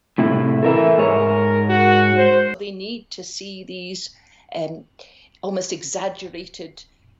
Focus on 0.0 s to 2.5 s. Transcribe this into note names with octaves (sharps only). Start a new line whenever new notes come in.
A2 C3 E4
E3 A4 A#4 E5
G#2 G#4 A#4 C#5
F#4
C5